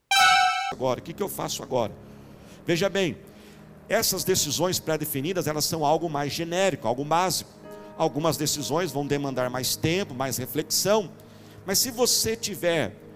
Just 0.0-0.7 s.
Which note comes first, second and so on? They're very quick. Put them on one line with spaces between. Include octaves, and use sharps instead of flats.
G5 E6 F#5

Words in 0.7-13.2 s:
agora? O que, que eu faço agora? Veja bem, essas decisões pré-definidas, elas são algo mais genérico, algo básico. Algumas decisões vão demandar mais tempo, mais reflexão, mas se você tiver,